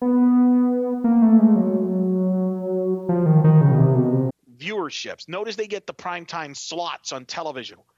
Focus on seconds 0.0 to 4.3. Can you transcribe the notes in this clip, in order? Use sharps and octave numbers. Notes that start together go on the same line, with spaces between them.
B3
A#3
A3
G#3
F#3
F3
D#3
D#3
C#3
B2
C3
B2
C3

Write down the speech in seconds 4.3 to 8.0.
viewerships. Notice they get the primetime slots on television.